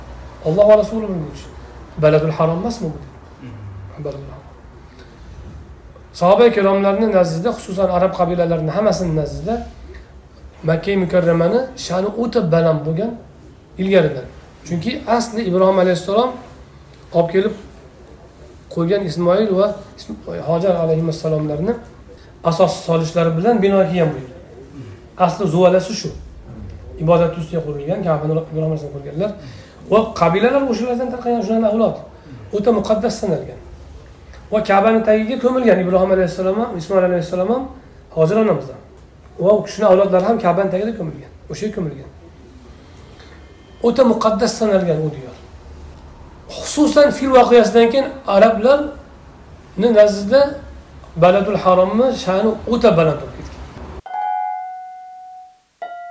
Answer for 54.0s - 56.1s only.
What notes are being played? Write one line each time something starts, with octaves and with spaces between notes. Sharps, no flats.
F#5
G#5
F#5
F5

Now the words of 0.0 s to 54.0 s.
Olloh va rasuli bilguvchi baladul harom emasmi bu Harom. sahoba ikromlarni nazdida xususan arab qabilalarini hammasini nazdida makka mukarramani sha'ni o'ta baland bo'lgan ilgaridan. Chunki asli ibrohim alayhissalom olib kelib qo'ygan ismoil va hojar alayhissalomlarni asos solishlari bilan bino kelgan bu yer asli zuvalasi shu. Ibodat ustiga qurilgan kabani ibrohim alayhissalom qurganlar va qabilalar o'shalardan tarqalgan shularni avlod. O'ta muqaddas sanalgan. Va kabani tagiga ko'milgan ibrohim alayhissalom ham ismoil alayhissalom ham hozir onamiz va u kishini avlodlari ham kabani tagida ko'milgan o'sha yerga ko'milgan. O'ta muqaddas sanalgan u diyor. Xususan fil voqeasidan keyin arablarni nazdida baladul haromni sha'ni o'ta baland bo'lib ketgan.